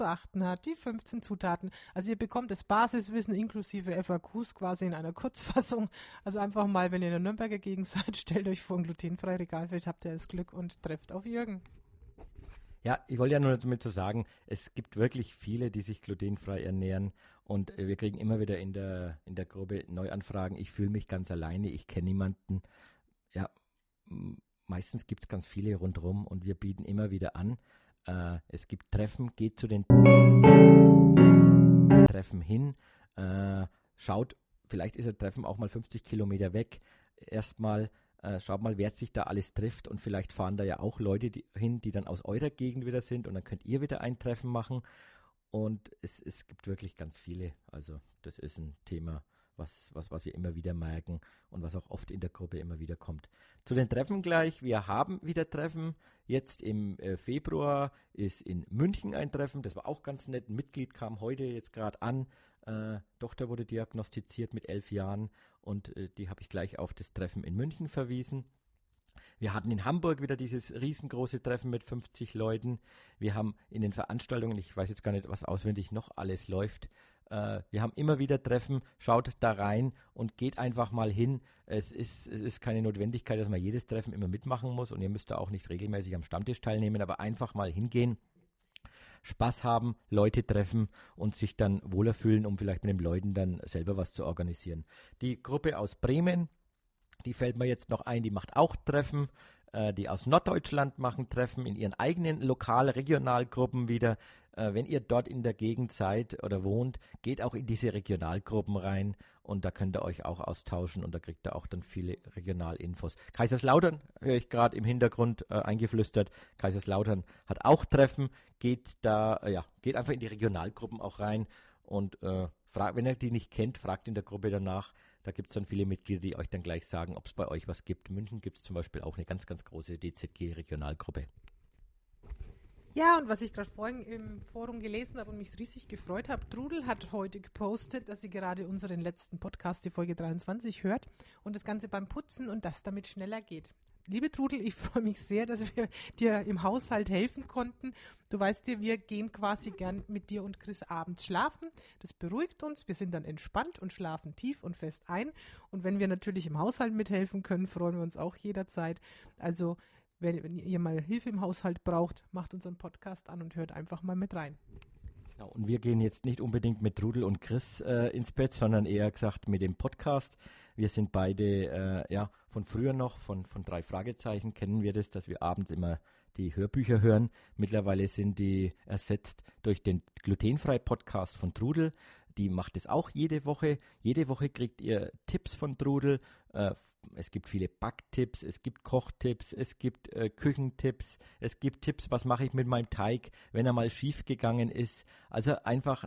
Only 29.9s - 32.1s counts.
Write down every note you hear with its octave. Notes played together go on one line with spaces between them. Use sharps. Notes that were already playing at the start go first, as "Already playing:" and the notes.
Already playing: B1 B2 G3 C#4
C#5
E2 C#3 G3 C#4 A4
E2 B2 F#3 C#4
C#3 G3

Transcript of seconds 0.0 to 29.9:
achten hat, die 15 Zutaten. Also ihr bekommt das Basiswissen inklusive FAQs quasi in einer Kurzfassung. Also einfach mal, wenn ihr in der Nürnberger Gegend seid, stellt euch vor ein glutenfreies Regal, vielleicht habt ihr das Glück und trefft auf Jürgen. Ja, ich wollte ja nur damit zu sagen, es gibt wirklich viele, die sich glutenfrei ernähren und äh, wir kriegen immer wieder in der, in der Gruppe Neuanfragen. Ich fühle mich ganz alleine, ich kenne niemanden. Ja, meistens gibt es ganz viele rundherum und wir bieten immer wieder an. Äh, es gibt Treffen, geht zu den